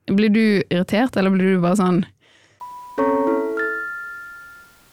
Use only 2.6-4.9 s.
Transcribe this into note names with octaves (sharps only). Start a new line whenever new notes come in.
B5
C4 C#4 A4 C#5 A#5 C#6
E4 A4
F6 A6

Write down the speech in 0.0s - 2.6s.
Blir du irritert, eller blir du bare sånn